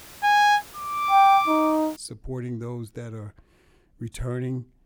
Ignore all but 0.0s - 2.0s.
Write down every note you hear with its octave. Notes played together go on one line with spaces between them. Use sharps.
G#5
D6
G5
D#4